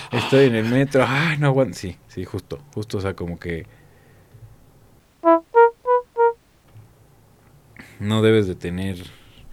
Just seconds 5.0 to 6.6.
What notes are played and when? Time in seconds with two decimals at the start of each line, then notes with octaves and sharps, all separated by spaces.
5.25 E4
5.56 A#4
5.87 B4
6.18 A#4